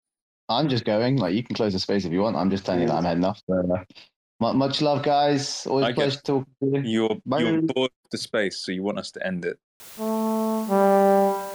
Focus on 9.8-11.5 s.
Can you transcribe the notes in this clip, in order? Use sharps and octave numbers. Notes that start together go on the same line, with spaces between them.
A3
G3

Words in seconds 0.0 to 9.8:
I'm just going. Like, you can close the space if you want. I'm just telling you that I'm heading off. So, uh, much love, guys. Always I a pleasure guess talking to you. You're Bye. you're bored of the space, so you want us to end it.